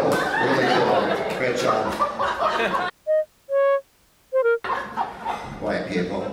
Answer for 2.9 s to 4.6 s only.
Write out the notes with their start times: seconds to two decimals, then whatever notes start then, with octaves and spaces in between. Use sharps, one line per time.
3.07 D#5
3.50 C#5
4.33 C5
4.44 A#4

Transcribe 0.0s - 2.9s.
Really cool. Great job.